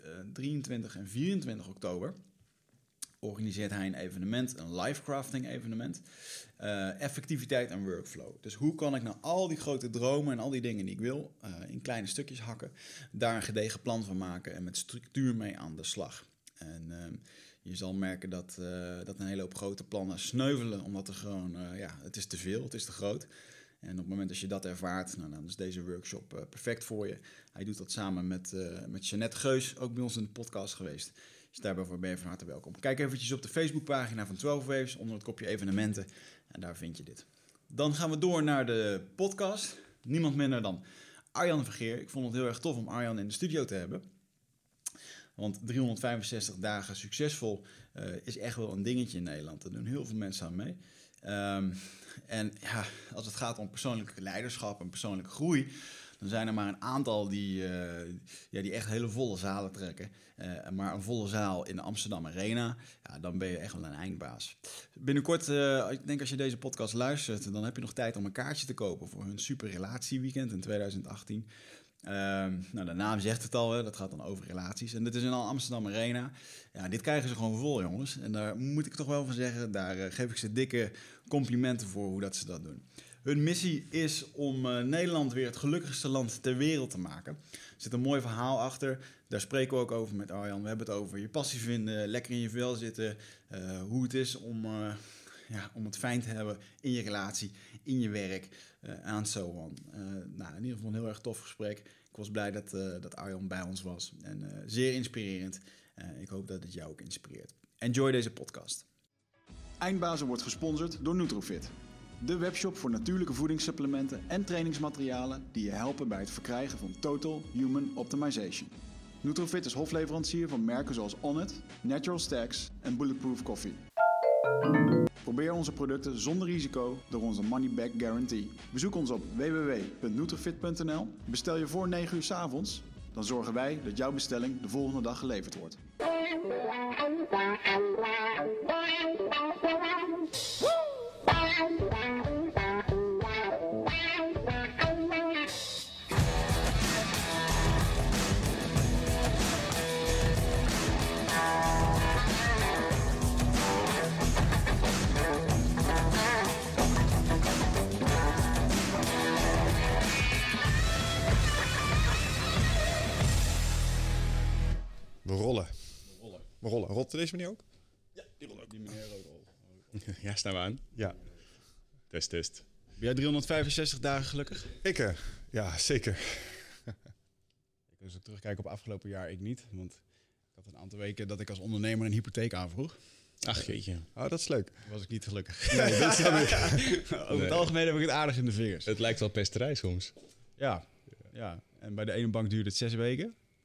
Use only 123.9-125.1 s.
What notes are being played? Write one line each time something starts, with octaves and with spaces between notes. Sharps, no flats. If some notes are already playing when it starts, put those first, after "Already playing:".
E5 F5 A5 F6
A#4 C5 D5 E5
C3 A4 A#5 F6
D#3 E3 G#3 C4 D4 D#4
A2 C3 E3 A#3 A6
F4 B4